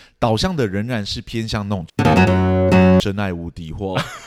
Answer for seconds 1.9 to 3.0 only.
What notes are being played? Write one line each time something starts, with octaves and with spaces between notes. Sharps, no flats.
D3
D#2 D#3
F#2 F#3
F#2 F#3
F#2 F#3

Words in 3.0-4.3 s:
真爱无敌或